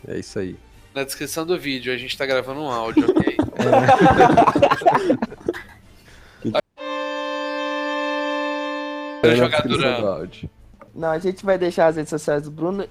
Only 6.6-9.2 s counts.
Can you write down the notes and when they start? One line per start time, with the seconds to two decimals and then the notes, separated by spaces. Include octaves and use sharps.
6.80 D4 C5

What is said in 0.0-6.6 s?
É isso aí. Na descrição do vídeo, a gente tá gravando um áudio, ok? Então